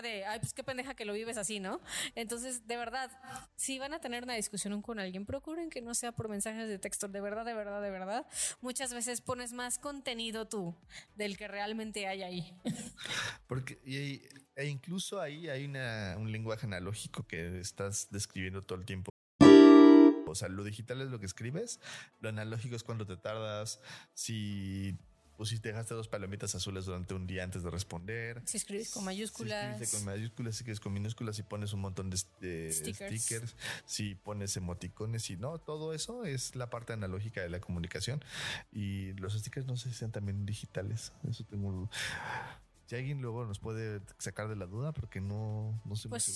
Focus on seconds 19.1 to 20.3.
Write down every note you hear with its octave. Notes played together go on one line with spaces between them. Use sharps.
D4 E4 G4 A#4